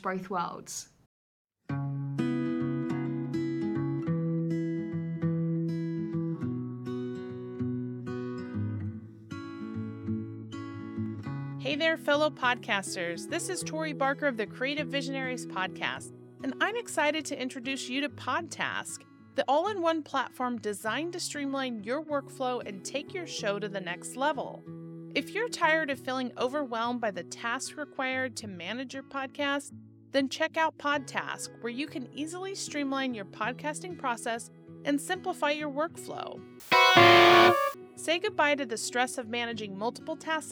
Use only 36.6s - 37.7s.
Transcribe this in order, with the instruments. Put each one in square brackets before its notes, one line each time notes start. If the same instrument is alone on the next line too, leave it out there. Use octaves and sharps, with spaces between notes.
[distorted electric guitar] F#4 [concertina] B4 C5 E5
[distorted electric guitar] A2 F#4 [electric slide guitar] F4 [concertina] C#5 D5 D6